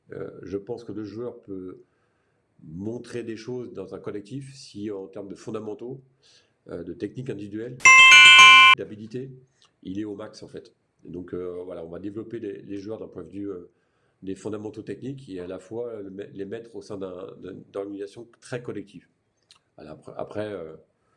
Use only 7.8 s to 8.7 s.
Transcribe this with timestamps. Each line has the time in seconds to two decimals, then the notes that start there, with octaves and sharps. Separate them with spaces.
7.85 C6 C7 E7
7.98 E7 G7
8.11 F#6 D7 F#7
8.25 E7 G7
8.39 C6 D7 F#7